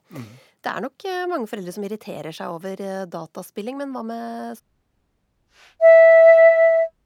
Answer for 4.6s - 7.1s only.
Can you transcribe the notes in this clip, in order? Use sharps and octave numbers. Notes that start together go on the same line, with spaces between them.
E5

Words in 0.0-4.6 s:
Mm. Det er nok eh, mange foreldre som irriterer seg over eh, dataspilling, men hva med